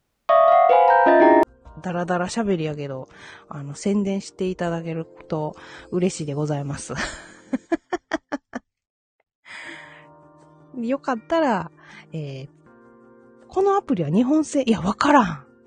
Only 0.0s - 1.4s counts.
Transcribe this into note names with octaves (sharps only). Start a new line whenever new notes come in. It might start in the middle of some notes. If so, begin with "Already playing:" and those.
D5 E5 F5 C#6 D#6
F5 F#5
B4 C5 F5 G#5 B5
A#5 G6
C#4 F4 D#5 E5 A6
D4 E4 F#4 G#4 G5 A#5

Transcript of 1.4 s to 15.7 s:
ダラダラ喋りやけど、あの、宣伝していただけると嬉しいでございます。よかったら、えー、このアプリは日本製、いや、わからん。